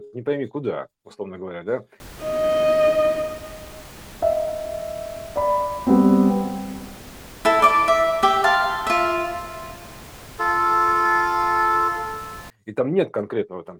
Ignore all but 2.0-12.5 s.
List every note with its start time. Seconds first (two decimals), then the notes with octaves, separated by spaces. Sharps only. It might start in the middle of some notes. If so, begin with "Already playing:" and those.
2.24 D#5
4.22 D#5 E5
5.36 D5 B5
5.87 G3 B3 C4
7.45 E4 A4
7.62 D5 D6
7.88 E5
8.23 G4 E5
8.44 F5 A5 C6
8.87 F4 E5
10.39 F4 A4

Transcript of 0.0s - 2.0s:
вот не пойми куда, условно говоря, да,